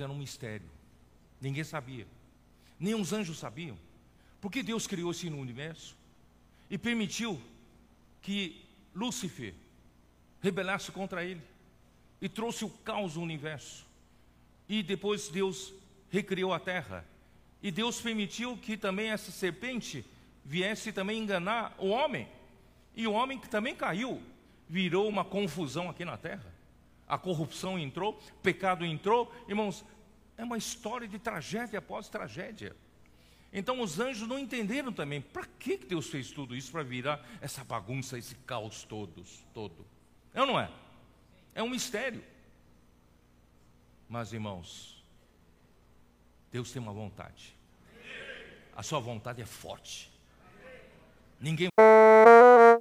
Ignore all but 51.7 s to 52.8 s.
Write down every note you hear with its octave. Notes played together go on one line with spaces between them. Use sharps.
A3
A#3
B3
A#3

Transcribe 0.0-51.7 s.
era um mistério. Ninguém sabia. Nem os anjos sabiam. Por que Deus criou esse universo? E permitiu que Lúcifer rebelasse contra ele. E trouxe o caos no universo. E depois Deus recriou a terra. E Deus permitiu que também essa serpente viesse também enganar o homem. E o homem que também caiu, virou uma confusão aqui na terra. A corrupção entrou, pecado entrou, irmãos, é uma história de tragédia após tragédia. Então os anjos não entenderam também para que Deus fez tudo isso para virar essa bagunça, esse caos todos, todo. É ou não é? É um mistério. Mas irmãos, Deus tem uma vontade. A sua vontade é forte. Ninguém